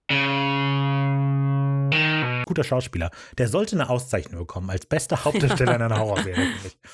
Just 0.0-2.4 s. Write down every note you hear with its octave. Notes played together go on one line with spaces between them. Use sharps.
C#3
D#3
B2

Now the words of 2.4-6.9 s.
Guter Schauspieler. Der sollte eine Auszeichnung bekommen als bester Hauptdarsteller in einer Horrorserie.